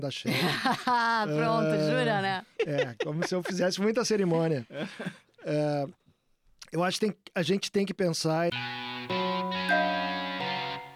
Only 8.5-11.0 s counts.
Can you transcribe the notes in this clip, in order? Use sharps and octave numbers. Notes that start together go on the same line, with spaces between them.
B2 G#5 F#6 G7
F3 F#3 C5 B5
C#4 F#4
D4 D#5 F5 F#5 B5 G6
C#3 F4 B4 F#5 A#5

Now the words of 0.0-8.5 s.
da chefe? Pronto, jura, né? É, como se eu fizesse muita cerimônia. É, eu acho que tem- a gente tem que pensar